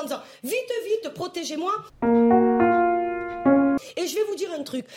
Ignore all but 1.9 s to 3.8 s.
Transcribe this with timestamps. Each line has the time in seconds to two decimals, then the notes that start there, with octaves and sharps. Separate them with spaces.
2.02 A#3
2.31 F#4
2.60 F4
3.45 C#4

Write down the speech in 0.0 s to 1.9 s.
en disant vite vite protégez-moi.